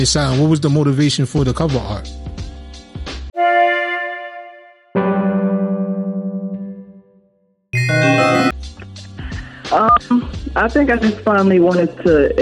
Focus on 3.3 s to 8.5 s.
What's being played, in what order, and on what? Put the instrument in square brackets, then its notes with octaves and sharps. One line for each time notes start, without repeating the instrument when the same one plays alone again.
[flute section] F4 D5 F5
[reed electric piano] F#3 G3 B4 D5
[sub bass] B2 [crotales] A#6 C7 D#7
[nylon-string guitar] D#3 [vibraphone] B4 [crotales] F#6
[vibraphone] C#4 G4 G5 [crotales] G6
[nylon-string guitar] F4 C5 D#5 [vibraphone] F#5 D#6 [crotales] E6 A#6 E7
[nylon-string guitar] C4 F4 [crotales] B6